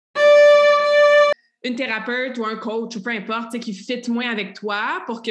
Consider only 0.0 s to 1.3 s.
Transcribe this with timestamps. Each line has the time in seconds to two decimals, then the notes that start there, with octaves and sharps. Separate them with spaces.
0.16 D5
0.82 D5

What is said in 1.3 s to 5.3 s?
une thérapeute ou un coach ou peu importe qui fit moins avec toi pour que